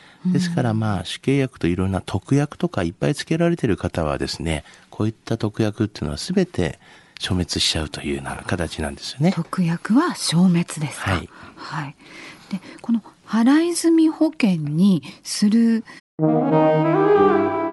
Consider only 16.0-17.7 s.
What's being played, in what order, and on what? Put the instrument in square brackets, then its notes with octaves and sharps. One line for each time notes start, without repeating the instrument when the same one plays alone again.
[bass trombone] D#3
[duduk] A#3
B3
C#4
[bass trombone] D#3 [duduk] D#4
[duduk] E4
G4
G#4
[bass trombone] G2 [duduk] G4
[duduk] E4
E4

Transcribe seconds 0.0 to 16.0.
ですからまあ、主契約といろんな特約とかいっぱい付けられている方はですね、こういった特約っていうのは全て消滅しちゃうというような形なんですよね。特約は消滅ですか？はい。はい。で、この払い済み保険にする